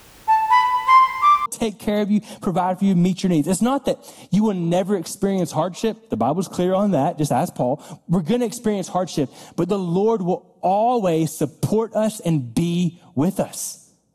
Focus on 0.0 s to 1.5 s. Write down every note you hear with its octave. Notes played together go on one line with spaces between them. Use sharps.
A5
B5
C6
D6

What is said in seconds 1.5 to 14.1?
take care of you, provide for you, meet your needs. It's not that you will never experience hardship. The Bible's clear on that. Just ask Paul. We're going to experience hardship, but the Lord will always support us and be with us.